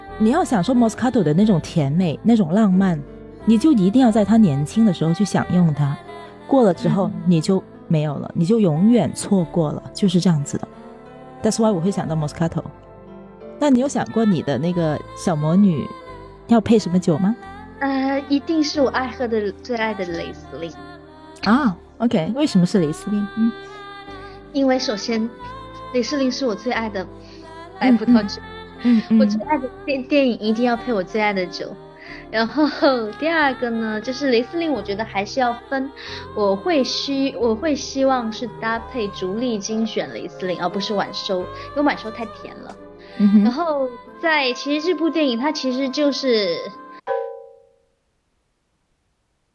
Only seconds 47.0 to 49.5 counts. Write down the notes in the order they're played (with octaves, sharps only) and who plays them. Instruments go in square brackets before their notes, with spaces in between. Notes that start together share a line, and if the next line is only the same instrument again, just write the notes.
[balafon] A#4 C5 C#5 G5 B5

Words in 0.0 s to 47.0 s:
你要享受莫斯卡托的那种甜美、那种浪漫，你就一定要在他年轻的时候去享用它，过了之后你就没有了，你就永远错过了，就是这样子的。That's why 我会想到莫斯卡托。那你有想过你的那个小魔女要配什么酒吗？呃，一定是我爱喝的最爱的雷司令。啊，OK，为什么是雷司令？嗯，因为首先，雷司令是我最爱的白葡萄酒。嗯，我最爱的电电影一定要配我最爱的酒，然后第二个呢，就是雷司令，我觉得还是要分，我会希我会希望是搭配竹沥精选雷司令，而不是晚收，因为晚收太甜了。然后在其实这部电影它其实就是